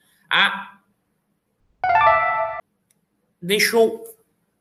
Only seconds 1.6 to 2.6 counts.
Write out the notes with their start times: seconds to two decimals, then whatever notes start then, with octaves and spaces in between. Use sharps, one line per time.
1.84 F#5
1.89 F5
1.95 A5
2.01 D6
2.07 E5